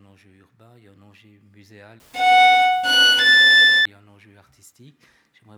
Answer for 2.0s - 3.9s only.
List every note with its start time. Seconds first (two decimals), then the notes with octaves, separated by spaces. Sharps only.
2.16 F#5
2.85 F#6
3.22 A6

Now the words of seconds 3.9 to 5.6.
il y a un enjeu artistique. J'aimerais